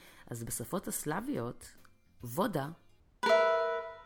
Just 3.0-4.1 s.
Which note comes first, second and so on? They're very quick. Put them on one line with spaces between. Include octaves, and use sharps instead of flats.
B4 A#4 E5